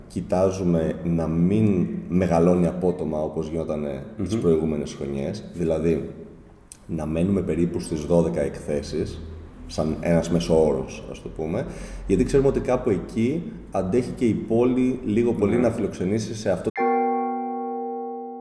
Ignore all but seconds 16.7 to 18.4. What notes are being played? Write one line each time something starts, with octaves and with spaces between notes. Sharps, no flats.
B3 F#4 A#4 G5 A6 C7